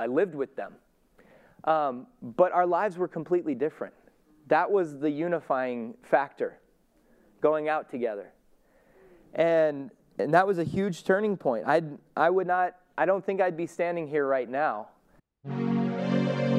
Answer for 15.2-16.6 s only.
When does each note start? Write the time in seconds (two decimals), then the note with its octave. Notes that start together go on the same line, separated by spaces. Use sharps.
15.43 C#3 F#3 A#3
15.95 C5 D5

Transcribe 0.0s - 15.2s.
lived with them. Um, but our lives were completely different. That was the unifying factor, going out together. And, and that was a huge turning point. I'd, I would not, I don't think I'd be standing here right now